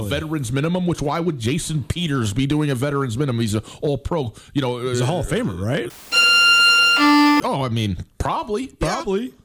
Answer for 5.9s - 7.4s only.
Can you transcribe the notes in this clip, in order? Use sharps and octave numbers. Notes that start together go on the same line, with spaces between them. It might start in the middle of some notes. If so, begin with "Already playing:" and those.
F6
D4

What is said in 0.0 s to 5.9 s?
a veterans minimum. Which why would Jason Peters be doing a veterans minimum? He's an all pro. You know, He's a Hall of Famer, right?